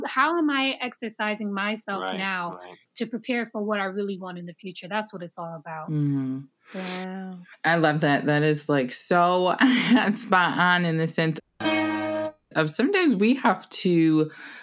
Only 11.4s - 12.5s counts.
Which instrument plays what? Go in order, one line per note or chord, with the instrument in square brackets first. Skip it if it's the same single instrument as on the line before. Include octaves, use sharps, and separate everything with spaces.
[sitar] G#2 D#4